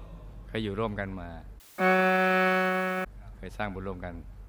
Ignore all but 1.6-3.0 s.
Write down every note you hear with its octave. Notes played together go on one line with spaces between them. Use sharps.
F#3